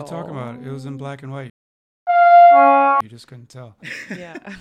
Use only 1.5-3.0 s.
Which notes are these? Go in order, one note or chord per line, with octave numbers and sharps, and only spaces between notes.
F5
C#4